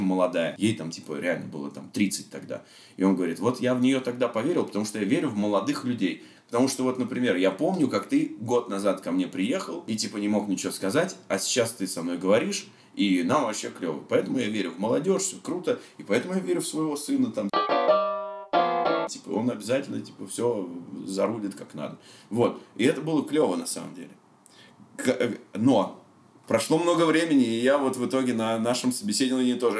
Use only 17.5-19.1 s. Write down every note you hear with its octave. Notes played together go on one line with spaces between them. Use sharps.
G4 G#4
B3 D4 F4 G4 C#5
G3 D5 D#5
F3 A#3 B3 F4 G#4
D#3 E3 A3 C#4 D4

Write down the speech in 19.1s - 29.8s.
типа, он обязательно, типа, все зарулит как надо. Вот. И это было клево, на самом деле. Э, Но Прошло много времени, и я вот в итоге на нашем собеседовании тоже...